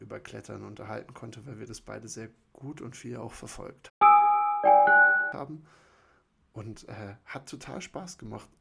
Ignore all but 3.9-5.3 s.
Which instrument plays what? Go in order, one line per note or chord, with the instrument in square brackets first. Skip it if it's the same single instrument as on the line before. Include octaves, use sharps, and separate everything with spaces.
[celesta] G#5 D#6 E6 D7
D5 G5 G#5
F#6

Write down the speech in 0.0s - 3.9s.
über Klettern unterhalten konnte, weil wir das beide sehr gut und viel auch verfolgt